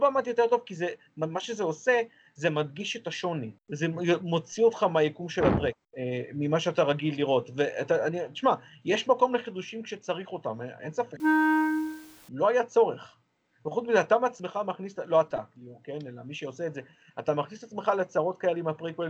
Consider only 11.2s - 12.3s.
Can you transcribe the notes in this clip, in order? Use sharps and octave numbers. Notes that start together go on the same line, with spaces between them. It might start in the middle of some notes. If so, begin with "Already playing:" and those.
D#4